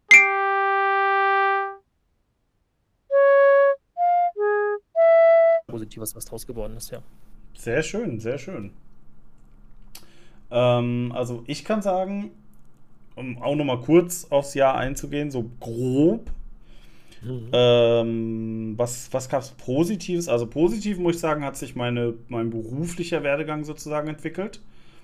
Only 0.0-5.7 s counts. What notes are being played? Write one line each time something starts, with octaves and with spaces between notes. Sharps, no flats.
G4 C7 D7
C#5
F5
G#4
E5